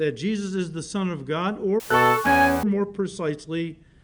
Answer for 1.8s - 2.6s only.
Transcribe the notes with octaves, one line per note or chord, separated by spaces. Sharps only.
B2 A4 C#6 F#6
E2 C#4 G#5